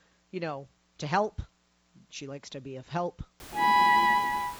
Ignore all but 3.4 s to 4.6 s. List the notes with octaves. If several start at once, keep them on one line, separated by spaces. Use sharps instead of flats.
G#5 B5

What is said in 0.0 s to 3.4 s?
you know, to help. She likes to be of help,